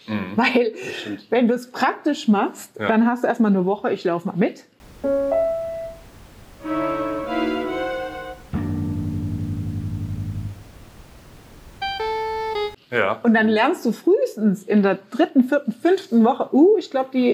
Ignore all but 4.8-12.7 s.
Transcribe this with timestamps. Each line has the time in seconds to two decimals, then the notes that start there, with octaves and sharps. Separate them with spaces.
5.04 C#4
5.32 E5
6.61 D3 D#4 E4 C#5
7.26 A#3 D#4 E4 F#4 B4 F5
7.68 D#3 C5 F#5
8.53 G#1 F#2 A#3 D4
11.82 G5
12.00 A4
12.55 G#4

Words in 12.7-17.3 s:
Ja. Und dann lernst du frühestens in der dritten, vierten, fünften Woche, uh, ich glaube, die